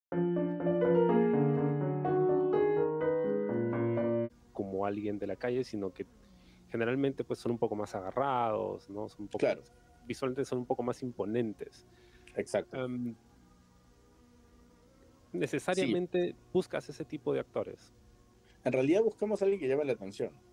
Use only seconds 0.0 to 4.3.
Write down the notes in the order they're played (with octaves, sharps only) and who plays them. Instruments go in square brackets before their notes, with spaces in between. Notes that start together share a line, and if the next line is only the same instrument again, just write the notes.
[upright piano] F3
D4
F3
[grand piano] D5
[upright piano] F3 [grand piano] B4
[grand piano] A#4
[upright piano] A#3 [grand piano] G#4
[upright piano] D3
D3
F#3
[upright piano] D#3 [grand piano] F#4
[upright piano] D4
[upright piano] D#3 [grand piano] G#4
[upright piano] D#3 [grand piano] A#4
[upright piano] D#4 [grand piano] B4
[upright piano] G#3
A#2
A#2
[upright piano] A#2 [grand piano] D5